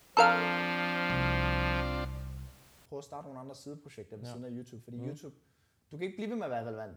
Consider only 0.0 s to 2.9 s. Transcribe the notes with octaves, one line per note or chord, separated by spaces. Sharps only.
F3 C4 D4 F4 A4 A#4 F5
C2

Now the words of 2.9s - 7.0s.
Prøve at starte nogle andre sideprojekter ved Ja. siden af YouTube, fordi Mm. mm. YouTube, du kan ikke blive ved med at være relevant.